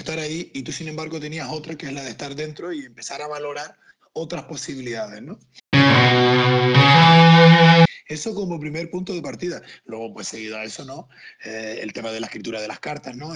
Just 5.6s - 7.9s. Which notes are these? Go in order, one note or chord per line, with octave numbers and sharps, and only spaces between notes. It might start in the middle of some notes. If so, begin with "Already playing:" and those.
C#3
A#2
B2
C#3
E3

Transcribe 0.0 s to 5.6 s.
estar ahí y tú sin embargo tenías otra que es la de estar dentro y empezar a valorar otras posibilidades, ¿no?